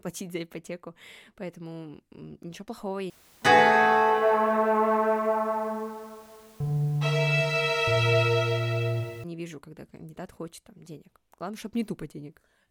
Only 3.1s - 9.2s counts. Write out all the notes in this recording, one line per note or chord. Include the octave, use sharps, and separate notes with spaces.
A3 F#4 G#4 B4
D3
A#4 E5
A#2